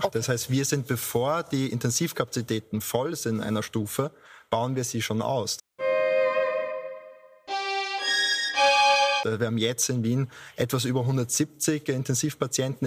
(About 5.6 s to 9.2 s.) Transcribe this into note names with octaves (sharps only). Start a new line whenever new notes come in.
C5 D#5
G4
G#6 A#6
C#5 G#5 D6 G6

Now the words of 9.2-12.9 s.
Wir haben jetzt in Wien etwas über 170 Intensivpatienten.